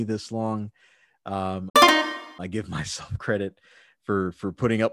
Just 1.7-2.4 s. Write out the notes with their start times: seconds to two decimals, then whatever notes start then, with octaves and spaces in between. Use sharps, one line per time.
1.76 D5
1.82 F4
1.88 D#4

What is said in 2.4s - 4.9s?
i give myself credit for for putting up